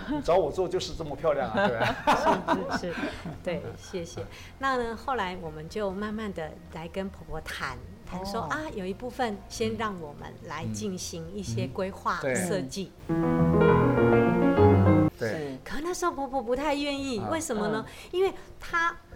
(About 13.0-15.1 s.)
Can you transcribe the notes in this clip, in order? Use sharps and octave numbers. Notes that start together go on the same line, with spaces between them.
E3
B3
E2
G#3
A#4
B2 B4
C#4
A#2 A#4
A#3
F3
C#4
G2 G#4
F#3
D#3 C5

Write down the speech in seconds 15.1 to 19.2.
对。可那时候婆婆不太愿意，为什么呢？因为她。